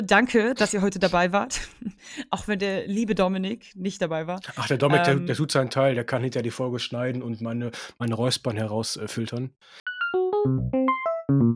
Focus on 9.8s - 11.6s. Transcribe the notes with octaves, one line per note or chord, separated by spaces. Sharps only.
F#6
F6
F#4
G#4
C3
B1
C4
C6
E5
C#3
A#2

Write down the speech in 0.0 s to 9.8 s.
Danke, dass ihr heute dabei wart. Auch wenn der liebe Dominik nicht dabei war. Ach, der Dominik, ähm, der, der, tut seinen Teil. Der kann hinter die Folge schneiden und meine, meine Räuspern herausfiltern.